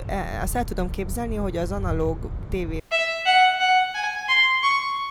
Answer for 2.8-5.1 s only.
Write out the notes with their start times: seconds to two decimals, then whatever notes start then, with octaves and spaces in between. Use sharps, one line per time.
2.91 E5
3.26 F#5
3.60 F#5
3.94 G#5
4.28 C6
4.63 C#6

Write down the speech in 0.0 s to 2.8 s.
e, azt el tudom képzelni, hogy az analóg tévé,